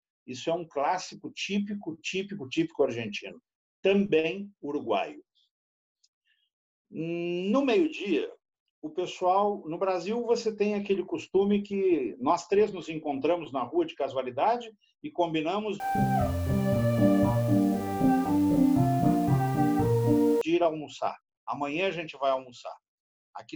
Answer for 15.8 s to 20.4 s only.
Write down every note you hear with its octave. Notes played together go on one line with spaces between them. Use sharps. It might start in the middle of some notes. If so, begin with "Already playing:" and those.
Already playing: G5
C3 G3
F2 D5
C3 G3
A#2
G3 A#3 D4
A#2
G3 A#3 D4
G2 G4
F3 C4
G2 D4
F3
C4
C3 F4
F3 A#3 D4
C3 G4
F3 A#3 D4
A#2 A#4
A#3 D4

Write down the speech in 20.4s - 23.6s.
de ir almoçar. Amanhã a gente vai almoçar. Aqui